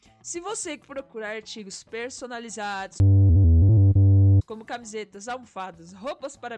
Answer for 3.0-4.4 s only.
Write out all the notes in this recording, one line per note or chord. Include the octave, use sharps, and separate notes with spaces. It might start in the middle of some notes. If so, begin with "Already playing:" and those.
Already playing: G2
E2
G2
E2
G2
A2
G2
G2